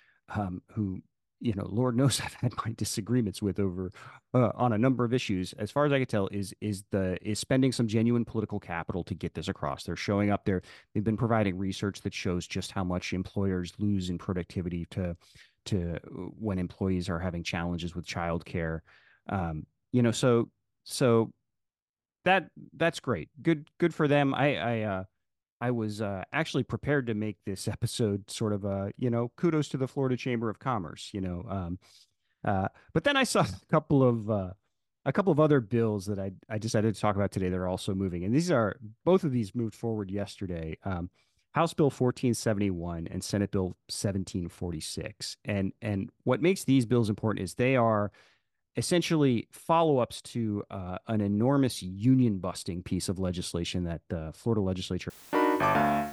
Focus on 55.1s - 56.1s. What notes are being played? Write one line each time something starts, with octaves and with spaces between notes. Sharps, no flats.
D4 D#4 F#4 A#4 B5
G1 E5 A5 D6
D2 A3 D4 F5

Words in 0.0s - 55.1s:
um, who you know, Lord knows I've had my disagreements with over uh, on a number of issues. As far as I can tell, is is the is spending some genuine political capital to get this across. They're showing up there. They've been providing research that shows just how much employers lose in productivity to to when employees are having challenges with childcare. Um, you know, so so that that's great. Good good for them. I I uh I was uh, actually prepared to make this episode sort of a, you know, kudos to the Florida Chamber of Commerce, you know. Um, uh, but then I saw a couple of uh, a couple of other bills that I I decided to talk about today that are also moving, and these are both of these moved forward yesterday. Um, House Bill 1471 and Senate Bill 1746, and and what makes these bills important is they are essentially follow-ups to uh, an enormous union busting piece of legislation that the Florida legislature